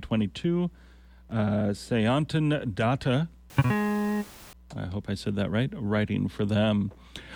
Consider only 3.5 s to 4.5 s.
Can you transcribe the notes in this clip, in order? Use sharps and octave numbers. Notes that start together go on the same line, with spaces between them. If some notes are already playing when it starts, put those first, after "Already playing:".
C#3
B2
G#3